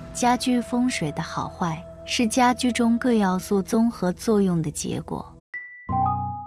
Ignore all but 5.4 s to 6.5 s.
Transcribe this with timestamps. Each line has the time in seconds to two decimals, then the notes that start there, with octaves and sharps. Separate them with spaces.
5.54 B6
5.89 F#2 B2 G5 C6
6.02 G#5 D#6